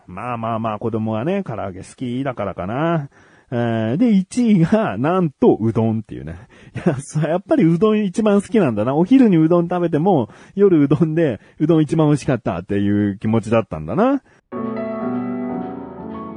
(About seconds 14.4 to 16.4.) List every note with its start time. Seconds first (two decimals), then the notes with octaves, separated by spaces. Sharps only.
14.52 B2 A3 C#5
14.76 E5
15.01 B2 G3 B3
15.49 E2 C#3 F#3 F#5
15.98 F#2 E3 A3 A5
16.14 C#6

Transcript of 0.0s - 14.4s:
まあまあまあ子供はね、唐揚げ好きだからかな。えー、で、1位が、なんと、うどんっていうね。いや、やっぱりうどん一番好きなんだな。お昼にうどん食べても、夜うどんで、うどん一番美味しかったっていう気持ちだったんだな。